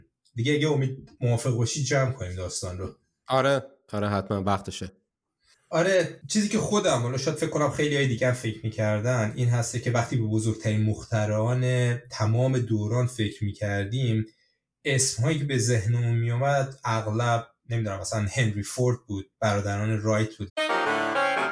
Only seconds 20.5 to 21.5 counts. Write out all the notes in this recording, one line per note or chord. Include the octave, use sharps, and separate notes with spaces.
D#4 D#5
F3 F#3 A#3 C#4 D#4 G4
A2 D3
C4 C#4
C3 D#3 F#3 G3 A3 C#4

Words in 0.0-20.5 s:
دیگه اگه امید موافق باشی جمع کنیم داستان رو. آره آره حتما وقتشه. آره چیزی که خودم حالا شاید فکر کنم خیلی های دیگر فکر می‌کردن این هسته که وقتی به بزرگترین مختران تمام دوران فکر می‌کردیم اسم هایی که به ذهنمون میومد اغلب نمی‌دونم مثلا هنری فورد بود برادران رایت بود